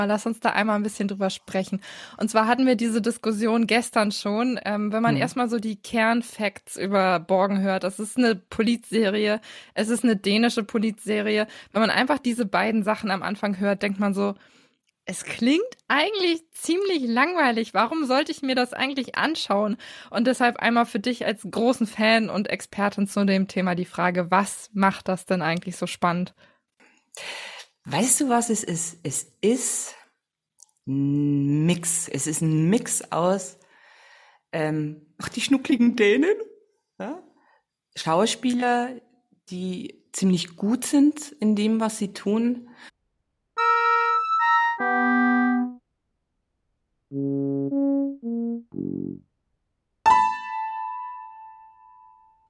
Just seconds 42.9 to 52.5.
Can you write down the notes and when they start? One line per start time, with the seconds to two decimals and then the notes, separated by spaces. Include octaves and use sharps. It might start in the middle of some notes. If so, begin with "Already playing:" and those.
43.58 A#4 E6
44.40 A#5
44.80 B3 G4
47.13 C#3
47.71 C#4
48.24 A#3
48.74 F#1
50.06 A5 B5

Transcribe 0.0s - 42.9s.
Lass uns da einmal ein bisschen drüber sprechen. Und zwar hatten wir diese Diskussion gestern schon. Ähm, wenn man mhm. erstmal so die Kernfacts über Borgen hört, das ist eine Polizserie, es ist eine dänische Polizserie. Wenn man einfach diese beiden Sachen am Anfang hört, denkt man so, es klingt eigentlich ziemlich langweilig. Warum sollte ich mir das eigentlich anschauen? Und deshalb einmal für dich als großen Fan und Expertin zu dem Thema die Frage, was macht das denn eigentlich so spannend? Weißt du, was es ist? Es ist ein Mix. Es ist ein Mix aus ähm, ach, die schnuckligen Dänen, ja? Schauspieler, die ziemlich gut sind in dem, was sie tun,